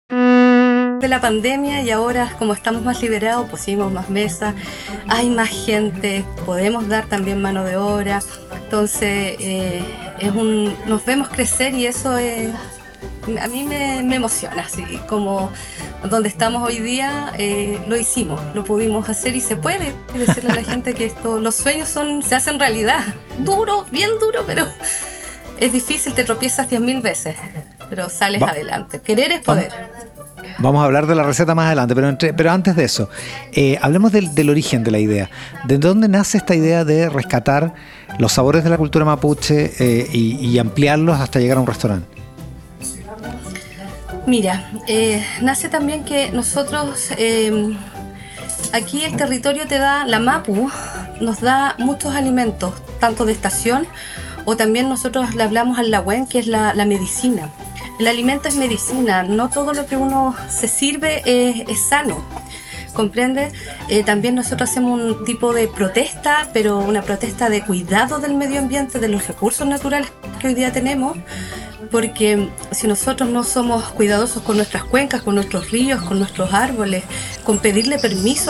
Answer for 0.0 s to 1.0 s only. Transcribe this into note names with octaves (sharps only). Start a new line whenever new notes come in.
B3